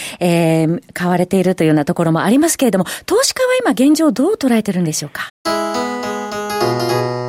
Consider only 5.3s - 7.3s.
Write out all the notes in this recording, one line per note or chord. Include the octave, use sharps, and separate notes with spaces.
G#3 E4
B3
G#3
G#3
G#4
B2 F4
F4
B2 G#4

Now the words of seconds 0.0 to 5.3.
えー、買われているというようなところもありますけれども、投資家は今現状どう捉えてるんでしょうか？